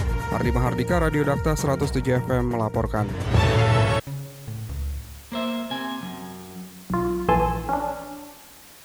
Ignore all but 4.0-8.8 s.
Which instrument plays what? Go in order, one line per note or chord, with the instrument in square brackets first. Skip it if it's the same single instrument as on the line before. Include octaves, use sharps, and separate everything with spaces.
[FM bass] C#3
A2
C#2
[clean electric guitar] A#3 C5 E5
C3 G#5
F#2
[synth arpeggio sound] B1 F4
A#1 E3 A4 G#5 A5 C6
C#4 D4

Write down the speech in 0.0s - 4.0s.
Ardi Mahardika Radio Dakta 107 FM melaporkan.